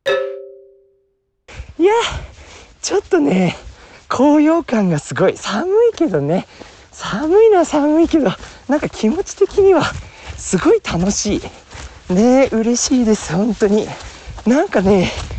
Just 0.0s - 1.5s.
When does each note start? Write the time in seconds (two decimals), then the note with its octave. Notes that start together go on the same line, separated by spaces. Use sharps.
0.06 G4 C5 C#5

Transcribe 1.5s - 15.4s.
いやちょっとね、高揚感がすごい。寒いけどね、寒いのは寒いけど、なんか気持ち的にはすごい楽しい。ねえ嬉しいです、本当に。なんかね、